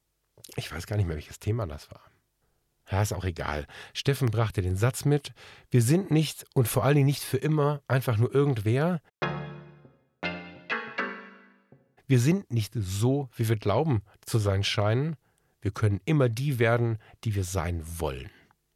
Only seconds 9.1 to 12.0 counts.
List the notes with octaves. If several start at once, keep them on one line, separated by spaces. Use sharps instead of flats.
D2 F3 F#3 F4 G#5
F2 D4 F4 C5 F5
A3 A#3 G#4 B4 E5
G3 A3 B3 E4 C#5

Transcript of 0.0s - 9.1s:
ich weiß gar nicht mehr, welches Thema das war. Ja, ist auch egal. Steffen brachte den Satz mit, wir sind nicht und vor allen Dingen nicht für immer einfach nur irgendwer.